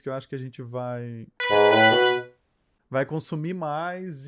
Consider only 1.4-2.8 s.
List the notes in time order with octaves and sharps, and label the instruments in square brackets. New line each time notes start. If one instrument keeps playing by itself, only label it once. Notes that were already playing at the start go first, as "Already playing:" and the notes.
Already playing: [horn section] B4
[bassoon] G#2
[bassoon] A2 [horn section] B4
[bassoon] B2